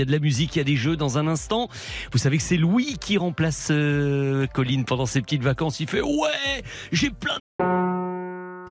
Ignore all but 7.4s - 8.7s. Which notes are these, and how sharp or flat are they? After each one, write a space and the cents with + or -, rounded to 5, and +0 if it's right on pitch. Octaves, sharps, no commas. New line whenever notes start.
F#3 -35